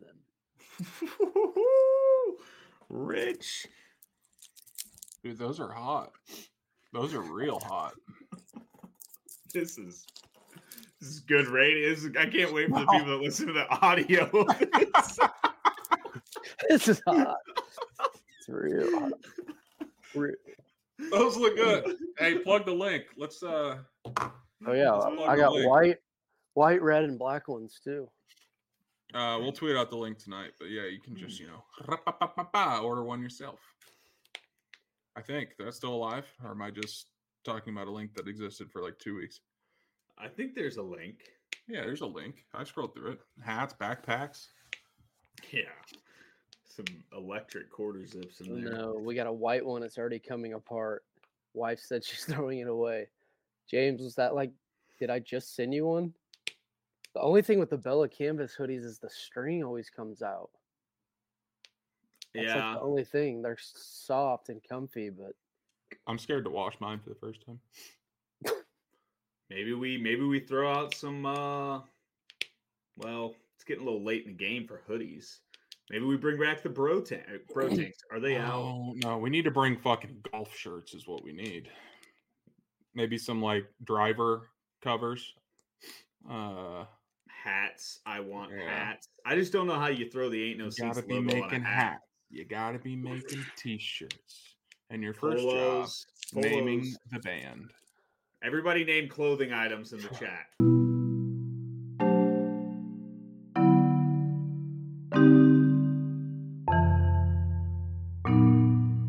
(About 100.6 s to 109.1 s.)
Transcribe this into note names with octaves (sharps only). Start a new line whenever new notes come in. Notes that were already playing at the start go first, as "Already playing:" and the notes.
Already playing: B2 G3 B3 E4
F#3 A3 D4 G4 C5
D3 F#3 B3 E4
D3 G3 C4 D#4 G4
F2 C3 E3
A#2 F#3 B3 D#4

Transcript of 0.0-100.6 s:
them. Rich. Dude, those are hot. Those are real hot. This is this is good radio. Is- I can't wait for the people that listen to the audio. this. This is hot. it's real hot. Re- Those look good. hey, plug the link. Let's uh Oh yeah, I got white, white, red, and black ones too. uh we'll tweet out the link tonight. But yeah, you can just, you know, order one yourself. I think that's still alive, or am I just talking about a link that existed for like two weeks? I think there's a link. Yeah, there's a link. I scrolled through it. Hats, backpacks. Yeah. Some electric quarter zips in there. No, we got a white one. It's already coming apart. Wife said she's throwing it away. James, was that like? Did I just send you one? The only thing with the Bella Canvas hoodies is the string always comes out. That's like Yeah. the only thing. They're soft and comfy, but I'm scared to wash mine for the first time. Maybe we maybe we throw out some uh well, it's getting a little late in the game for hoodies. Maybe we bring back the bro tank bro tanks. Are they out? Oh no, we need to bring fucking golf shirts is what we need. Maybe some like driver covers. Uh Hats. I want Yeah. hats. I just don't know how you throw the ain't no you seats gotta be logo on a making hat. Hats. You gotta be making t-shirts. And your first Polos, job naming the band. Everybody name clothing items in the chat.